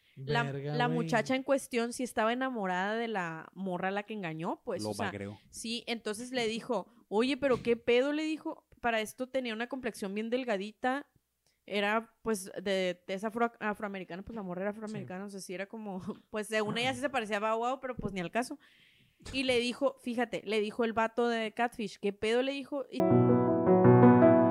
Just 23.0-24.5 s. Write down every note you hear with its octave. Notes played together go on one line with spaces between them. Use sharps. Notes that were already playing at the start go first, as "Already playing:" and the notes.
Already playing: F#3 E4
B2
B3
E4
F#3
B2
B3
E4